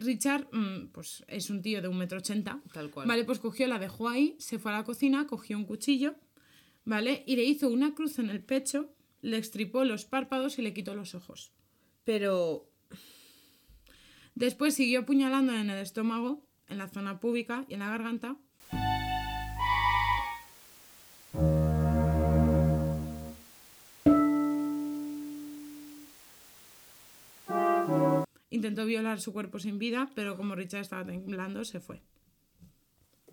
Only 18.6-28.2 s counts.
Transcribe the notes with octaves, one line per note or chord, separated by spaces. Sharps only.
G#1 F#5 A5
G#5 A#5 B5 C#6 D6
D#2 A#3
D4 E5
G3 G#3 F4 G4
D#3 F#3 C#4 E4